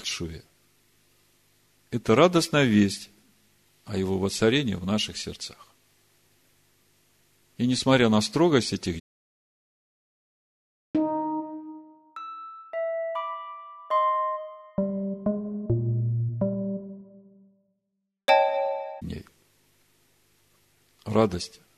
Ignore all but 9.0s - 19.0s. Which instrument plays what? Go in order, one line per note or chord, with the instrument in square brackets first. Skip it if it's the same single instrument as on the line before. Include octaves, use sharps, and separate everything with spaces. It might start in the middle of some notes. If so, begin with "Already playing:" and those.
[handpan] D#4
[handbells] E6
E5
B5 D6
D#5 C6
[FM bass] G3
G#3
A#2
G3
[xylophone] C#5 D#5 G5 A5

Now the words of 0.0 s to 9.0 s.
Шуве, это радостная весть о его воцарении в наших сердцах. И несмотря на строгость этих